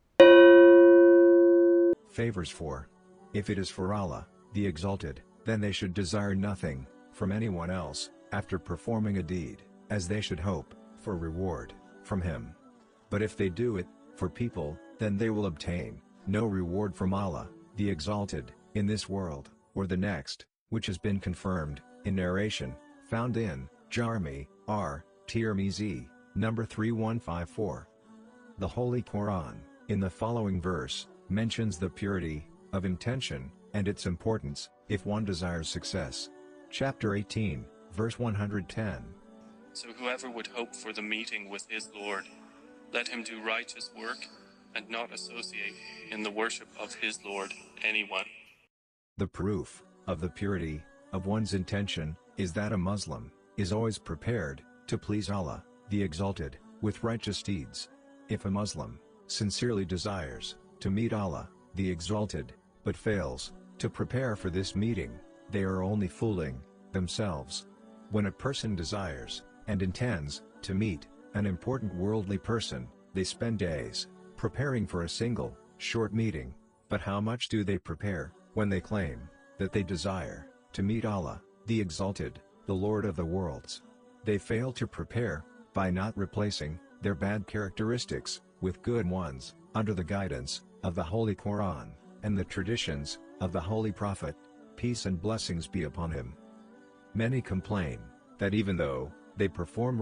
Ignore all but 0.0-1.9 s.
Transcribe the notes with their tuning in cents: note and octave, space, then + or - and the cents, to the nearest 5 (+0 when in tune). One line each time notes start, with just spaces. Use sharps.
F4 -20 C#5 -45